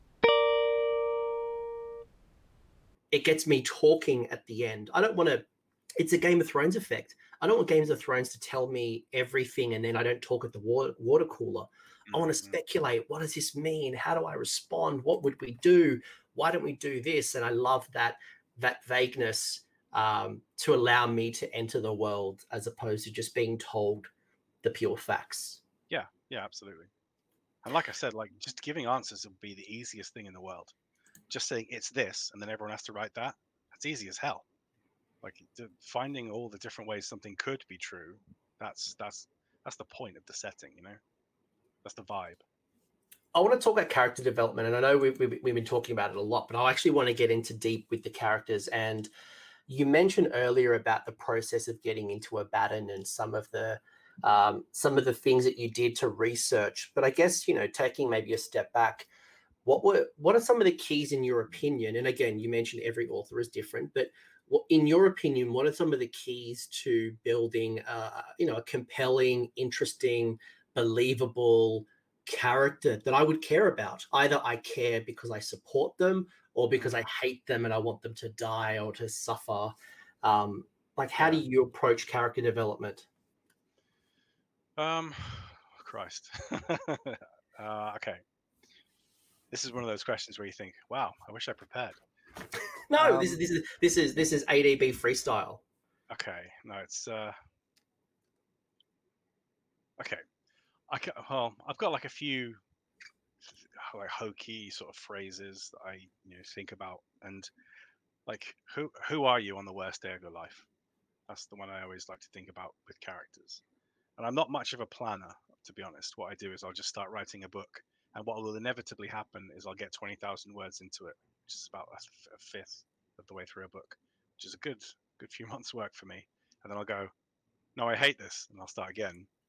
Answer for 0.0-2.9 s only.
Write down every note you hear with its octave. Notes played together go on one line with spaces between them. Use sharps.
A#4 D5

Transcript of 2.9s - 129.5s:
it gets me talking at the end. I don't want to, it's a Game of Thrones effect. I don't want Games of Thrones to tell me everything and then I don't talk at the water, water cooler. Mm-hmm. I want to speculate. What does this mean? How do I respond? What would we do? Why don't we do this? And I love that that vagueness um, to allow me to enter the world as opposed to just being told the pure facts. Yeah, yeah, absolutely. And like I said, like just giving answers would be the easiest thing in the world. Just saying it's this, and then everyone has to write that. That's easy as hell. Like finding all the different ways something could be true. That's that's that's the point of the setting, you know. That's the vibe. I want to talk about character development, and I know we've, we've, we've been talking about it a lot, but I actually want to get into deep with the characters and you mentioned earlier about the process of getting into a Abaddon and some of the um, some of the things that you did to research. But I guess you know, taking maybe a step back, what were what are some of the keys in your opinion? And again, you mentioned every author is different, but in your opinion, what are some of the keys to building, uh, you know, a compelling, interesting, believable character that I would care about? Either I care because I support them, or because I hate them and I want them to die or to suffer. Um, like, how do you approach character development? Um, Christ. uh, okay. This is one of those questions where you think, "Wow, I wish I prepared." no, um, this is this is this is this is ADB freestyle. Okay, no, it's uh, okay. I can, well, I've got like a few like hokey sort of phrases that I you know think about and like who who are you on the worst day of your life? That's the one I always like to think about with characters. And I'm not much of a planner, to be honest. What I do is I'll just start writing a book, and what will inevitably happen is I'll get twenty thousand words into it, which is about a fifth of the way through a book, which is a good good few months' work for me. And then I'll go, no, I hate this, and I'll start again.